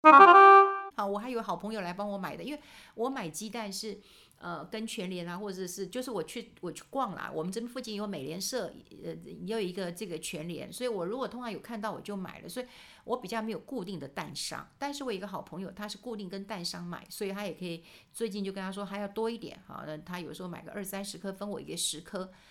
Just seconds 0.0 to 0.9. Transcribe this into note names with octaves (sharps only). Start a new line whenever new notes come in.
D#4
C#4
G4
F4
G4